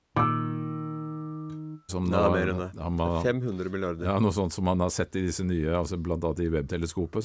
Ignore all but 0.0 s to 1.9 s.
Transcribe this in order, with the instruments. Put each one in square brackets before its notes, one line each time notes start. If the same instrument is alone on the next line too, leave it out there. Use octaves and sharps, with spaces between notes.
[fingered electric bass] A#2 [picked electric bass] D#3 [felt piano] D6 E6